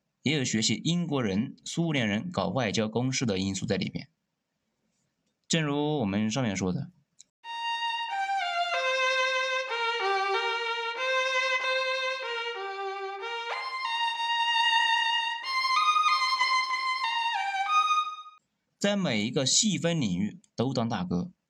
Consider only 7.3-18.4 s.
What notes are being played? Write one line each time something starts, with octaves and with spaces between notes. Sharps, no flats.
A#5
G5
F5
C5
A#4
G4
A#4
C5
C5
A#4
G4
A#4
C6
A#5
A#5
C6
D#6
C6
C6
C6
A#5
G5
D#6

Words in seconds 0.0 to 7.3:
也有学习英国人、苏联人搞外交攻势的因素在里边。正如我们上面说的。